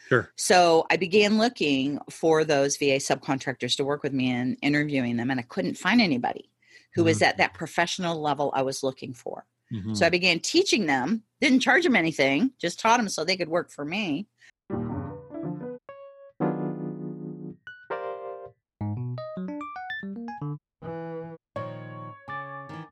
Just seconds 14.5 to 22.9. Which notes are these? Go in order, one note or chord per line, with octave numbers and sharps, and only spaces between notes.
D#2 A#2 D#3 G3
E2 G2 C#3
B4
D4 E4
D3 F3
B3 B4
C#5
D#3 F#3 B3 D4 F4 G#4
F#6
G4 A#4 C5 D5 F5 C6
G#2
B2
D#5
F#3
D4
D6
F#5
A6
G3
A#3
G#5
D3
E3
A#2 D#3 F3 C#5
C#3 G#5 D6 A6
D#3 E3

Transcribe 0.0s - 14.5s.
Sure. So I began looking for those VA subcontractors to work with me and interviewing them, and I couldn't find anybody who mm-hmm. was at that professional level I was looking for. Mm-hmm. So I began teaching them, didn't charge them anything, just taught them so they could work for me.